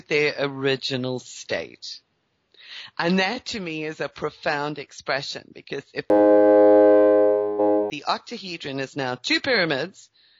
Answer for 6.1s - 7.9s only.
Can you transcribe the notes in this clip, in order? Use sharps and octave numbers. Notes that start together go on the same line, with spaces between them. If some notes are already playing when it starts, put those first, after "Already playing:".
Already playing: G#2
G#2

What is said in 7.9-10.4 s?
the octahedron is now two pyramids,